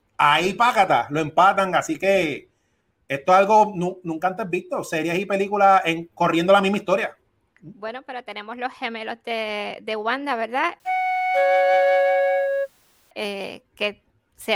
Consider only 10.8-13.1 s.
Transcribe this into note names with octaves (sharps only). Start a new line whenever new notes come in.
F#5
C#5